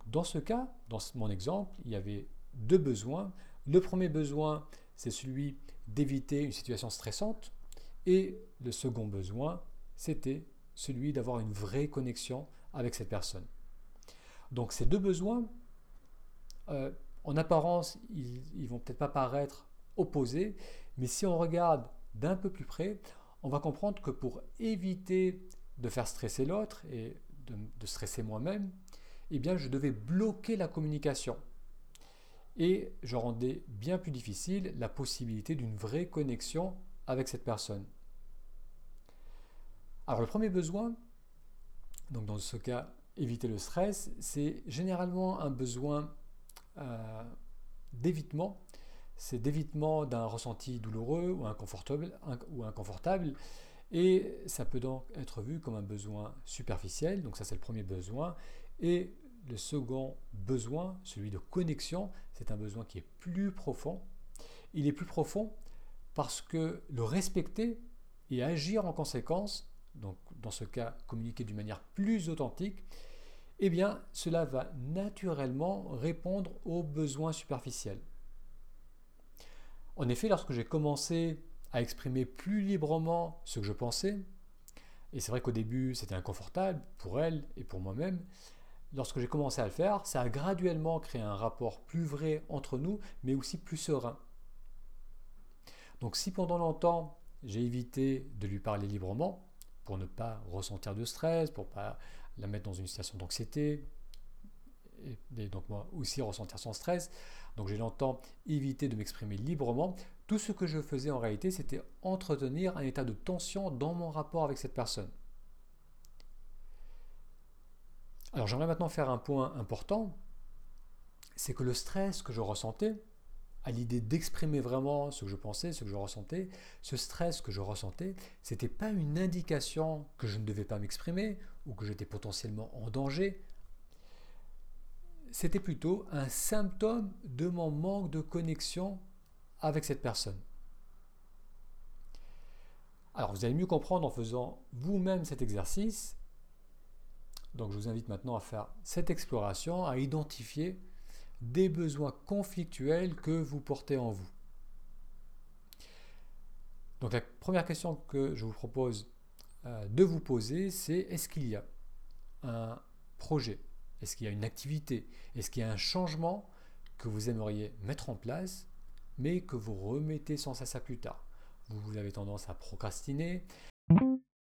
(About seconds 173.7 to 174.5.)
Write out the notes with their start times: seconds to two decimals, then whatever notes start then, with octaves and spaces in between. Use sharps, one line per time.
173.90 E3
173.96 G3
174.01 C4